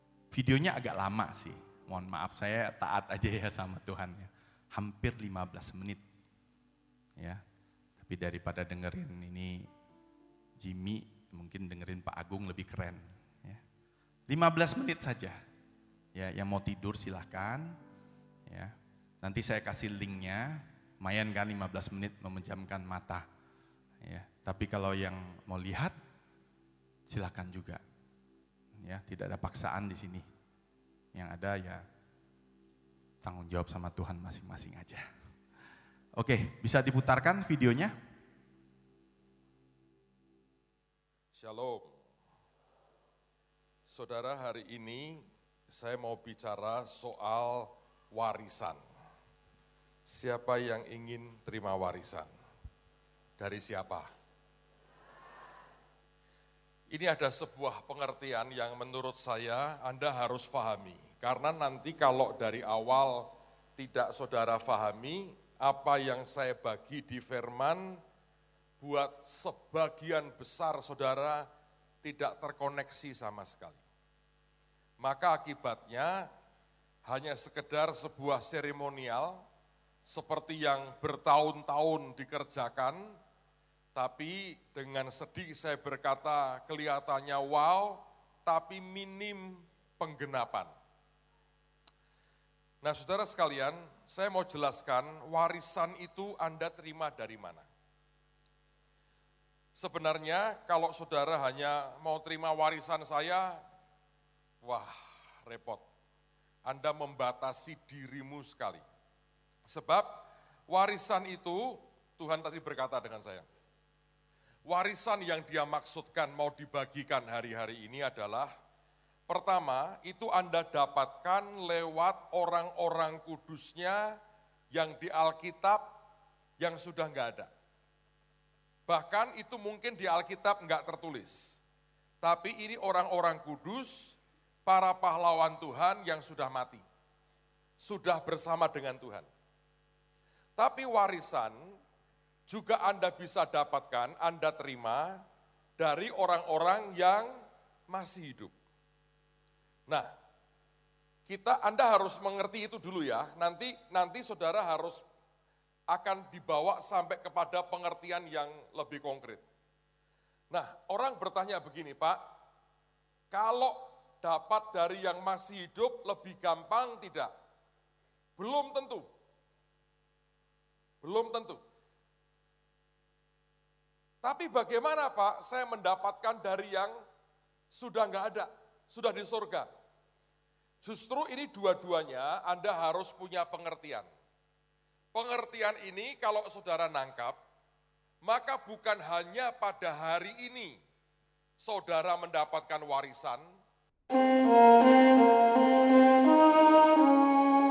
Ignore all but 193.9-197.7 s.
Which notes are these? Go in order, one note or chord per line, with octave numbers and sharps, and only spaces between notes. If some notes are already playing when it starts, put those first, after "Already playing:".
C4
A#3
C4
A#3
C4
C4
D#4
C#4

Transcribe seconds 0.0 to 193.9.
videonya agak lama sih. Mohon maaf saya taat aja ya sama Tuhan ya. Hampir 15 menit. Ya. Tapi daripada dengerin ini Jimmy, mungkin dengerin Pak Agung lebih keren. Ya. 15 menit saja. Ya, yang mau tidur silahkan. Ya. Nanti saya kasih linknya, lumayan kan 15 menit memejamkan mata. Ya. Tapi kalau yang mau lihat, silahkan juga. Ya, tidak ada paksaan di sini. Yang ada ya tanggung jawab sama Tuhan masing-masing aja. Oke, bisa diputarkan videonya? Shalom. Saudara, hari ini saya mau bicara soal warisan. Siapa yang ingin terima warisan? Dari siapa? Ini ada sebuah pengertian yang menurut saya Anda harus pahami. Karena nanti kalau dari awal tidak saudara pahami, apa yang saya bagi di firman buat sebagian besar saudara tidak terkoneksi sama sekali. Maka akibatnya hanya sekedar sebuah seremonial seperti yang bertahun-tahun dikerjakan, tapi dengan sedih saya berkata kelihatannya wow, tapi minim penggenapan. Nah saudara sekalian, saya mau jelaskan warisan itu Anda terima dari mana. Sebenarnya kalau saudara hanya mau terima warisan saya, wah repot. Anda membatasi dirimu sekali. Sebab warisan itu, Tuhan tadi berkata dengan saya, warisan yang dia maksudkan mau dibagikan hari-hari ini adalah Pertama, itu Anda dapatkan lewat orang-orang kudusnya yang di Alkitab yang sudah nggak ada. Bahkan itu mungkin di Alkitab nggak tertulis. Tapi ini orang-orang kudus, para pahlawan Tuhan yang sudah mati. Sudah bersama dengan Tuhan. Tapi warisan juga Anda bisa dapatkan, Anda terima dari orang-orang yang masih hidup. Nah, kita Anda harus mengerti itu dulu ya. Nanti nanti Saudara harus akan dibawa sampai kepada pengertian yang lebih konkret. Nah, orang bertanya begini, Pak, kalau dapat dari yang masih hidup lebih gampang tidak? Belum tentu. Belum tentu. Tapi bagaimana Pak saya mendapatkan dari yang sudah nggak ada, sudah di surga? Justru ini dua-duanya Anda harus punya pengertian. Pengertian ini kalau saudara nangkap, maka bukan hanya pada hari ini saudara mendapatkan warisan,